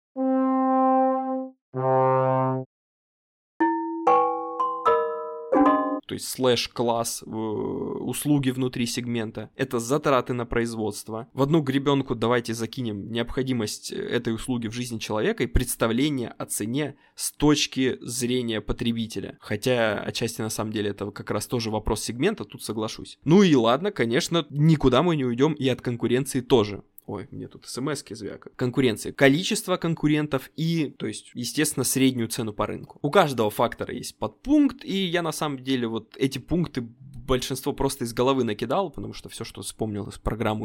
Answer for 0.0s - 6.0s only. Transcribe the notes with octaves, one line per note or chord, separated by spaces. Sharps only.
C4
C3
E4
B4 G5 G#5 C#6
C6
A#4 D#5 B5 D#6 E6
C#4 D4 F#4 G#4 C5
D#5 C6 D#6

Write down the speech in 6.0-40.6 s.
то есть слэш-класс э, услуги внутри сегмента, это затраты на производство. В одну гребенку давайте закинем необходимость этой услуги в жизни человека и представление о цене с точки зрения потребителя. Хотя отчасти на самом деле это как раз тоже вопрос сегмента, тут соглашусь. Ну и ладно, конечно, никуда мы не уйдем и от конкуренции тоже. Ой, мне тут смс звякают. Конкуренции. Количество конкурентов и, то есть, естественно, среднюю цену по рынку. У каждого фактора есть подпункт, и я на самом деле вот эти пункты большинство просто из головы накидал, потому что все, что вспомнил из программы